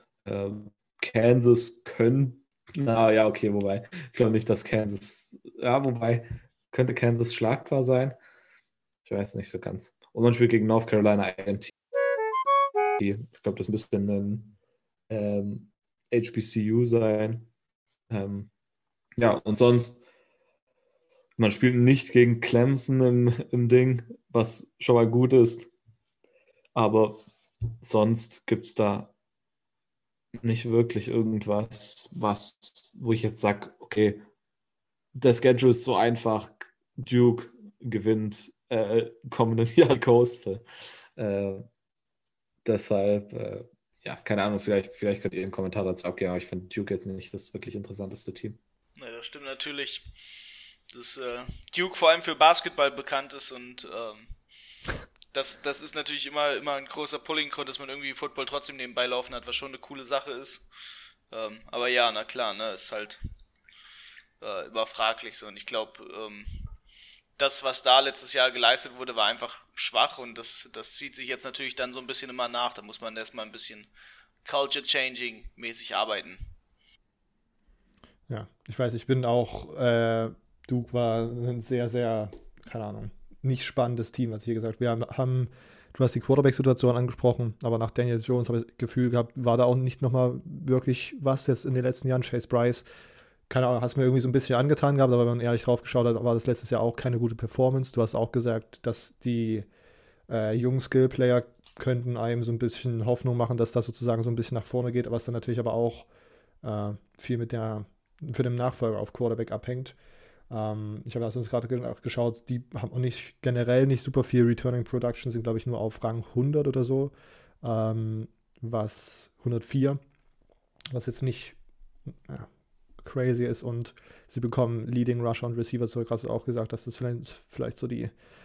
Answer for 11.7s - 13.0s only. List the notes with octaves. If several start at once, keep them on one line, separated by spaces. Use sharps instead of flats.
B4 C#5
A4
C6
C#5 C#6
G#4 F#5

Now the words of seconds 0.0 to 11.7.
Ähm, Kansas können. Na ja, okay, wobei. Ich glaube nicht, dass Kansas. Ja, wobei könnte Kansas schlagbar sein. Ich weiß nicht so ganz. Und man spielt gegen North Carolina INT.